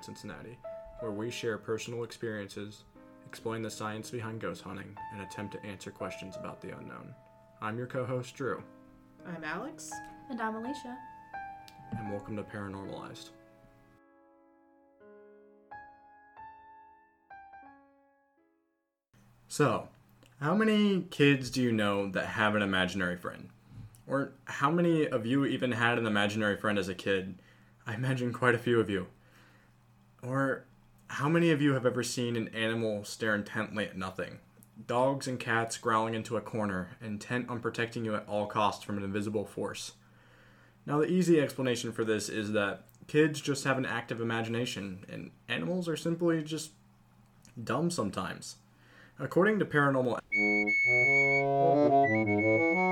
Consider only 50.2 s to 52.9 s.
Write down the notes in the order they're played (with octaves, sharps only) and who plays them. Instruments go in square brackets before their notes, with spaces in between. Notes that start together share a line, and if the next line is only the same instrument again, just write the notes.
[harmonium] G#2 [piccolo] C#7
[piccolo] C#7
[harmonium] B2
C#3
E3
D3
B2
C#3
[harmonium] A2 [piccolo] B6
[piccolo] C#7
[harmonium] G#2
[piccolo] C#7
[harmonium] A2 [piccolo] C#7
[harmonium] E3
F#3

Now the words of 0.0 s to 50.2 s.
Cincinnati, where we share personal experiences, explain the science behind ghost hunting, and attempt to answer questions about the unknown. I'm your co host, Drew, I'm Alex. And I'm Alicia. and welcome to Paranormalized. So, how many kids do you know that have an imaginary friend? Or how many of you even had an imaginary friend as a kid? I imagine quite a few of you. Or how many of you have ever seen an animal stare intently at nothing? Dogs and cats growling into a corner, intent on protecting you at all costs from an invisible force. Now, the easy explanation for this is that kids just have an active imagination, and animals are simply just dumb sometimes. According to paranormal